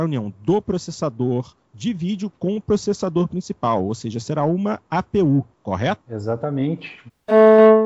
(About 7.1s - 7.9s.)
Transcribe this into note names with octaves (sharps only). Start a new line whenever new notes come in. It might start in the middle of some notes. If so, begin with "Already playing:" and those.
A3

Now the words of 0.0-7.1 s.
união do processador de vídeo com o processador principal, ou seja, será uma APU, correto? Exatamente.